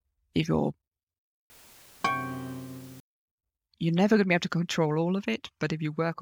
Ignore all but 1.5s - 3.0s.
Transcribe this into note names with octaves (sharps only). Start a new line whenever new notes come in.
F#2 C3 C4 G5 C#6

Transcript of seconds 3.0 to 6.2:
you're never going to be able to control all of it, but if you work